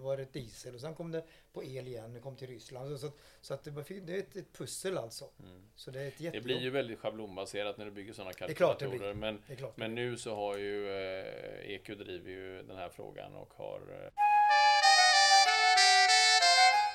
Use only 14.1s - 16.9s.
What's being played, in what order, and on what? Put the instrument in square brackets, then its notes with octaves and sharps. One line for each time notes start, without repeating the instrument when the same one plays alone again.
[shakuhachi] G#5
[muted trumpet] D5
[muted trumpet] D#5 [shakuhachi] G5
[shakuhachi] F#5
[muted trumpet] D5 [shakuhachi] G5
[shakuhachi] G5
[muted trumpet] A4 [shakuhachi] F#5
[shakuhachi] F#5
[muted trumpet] G4
A4
[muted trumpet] C5 [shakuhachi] F5
[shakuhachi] F#5
G#5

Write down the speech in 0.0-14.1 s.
då var det diesel och sen kom det på el igen, det kom till Ryssland. Så, att- så att det, det är ett, ett pussel alltså. Så det är ett Det jättejobb. blir ju väldigt schablonbaserat när du bygger sådana är klart det kalkylatorer. blir. Men, Det är klart. men nu så har ju eh, EQ driver ju den här frågan och har